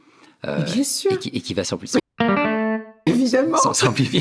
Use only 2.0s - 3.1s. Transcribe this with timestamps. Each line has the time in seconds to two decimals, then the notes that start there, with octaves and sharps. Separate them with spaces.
2.20 A#3
2.28 G3
2.37 D4
2.45 A3